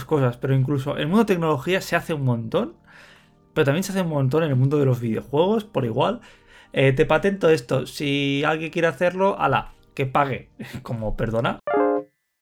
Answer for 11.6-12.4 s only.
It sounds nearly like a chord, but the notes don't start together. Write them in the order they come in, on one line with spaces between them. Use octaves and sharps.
D5 F5 G#4 D4 C5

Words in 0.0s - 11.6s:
cosas, pero incluso en el mundo de tecnología se hace un montón, pero también se hace un montón en el mundo de los videojuegos, por igual. Eh, te patento esto, si alguien quiere hacerlo, ala, que pague. Como, perdona,